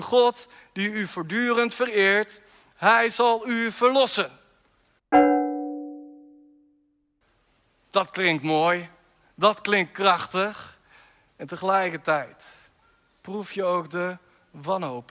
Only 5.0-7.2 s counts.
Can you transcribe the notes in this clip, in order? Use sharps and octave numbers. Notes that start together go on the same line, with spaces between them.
D4 A#4 B4 C#5 F#5 B5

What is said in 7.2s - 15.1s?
Dat klinkt mooi. Dat klinkt krachtig. En tegelijkertijd proef je ook de wanhoop